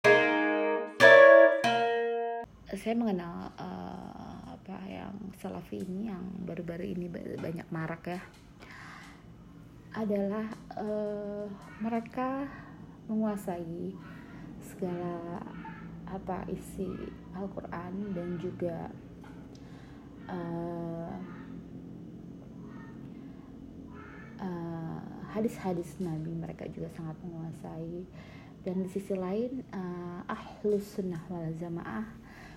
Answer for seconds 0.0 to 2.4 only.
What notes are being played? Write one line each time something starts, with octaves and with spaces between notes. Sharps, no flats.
G#3 A#3 D#4
E4 A#4 C#5 D5
A#3